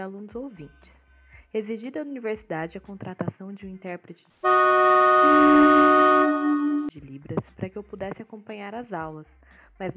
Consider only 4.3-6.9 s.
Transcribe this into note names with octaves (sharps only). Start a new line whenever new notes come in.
F#4 D#5
D4
D4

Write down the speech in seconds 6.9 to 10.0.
de Libras para que eu pudesse acompanhar as aulas, mas